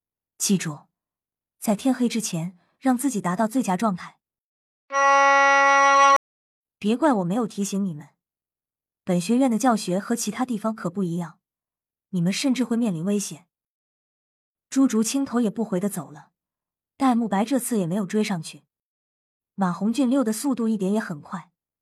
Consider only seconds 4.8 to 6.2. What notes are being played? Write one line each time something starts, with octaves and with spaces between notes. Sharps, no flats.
C#4